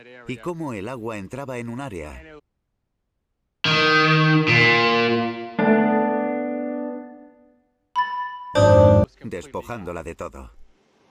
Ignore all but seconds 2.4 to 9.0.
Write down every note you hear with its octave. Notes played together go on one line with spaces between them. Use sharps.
D#3
A#2
A3 B3 D4
B5 A6
G#1 F2 D4 C5 D#6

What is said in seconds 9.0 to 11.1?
despojándola de todo.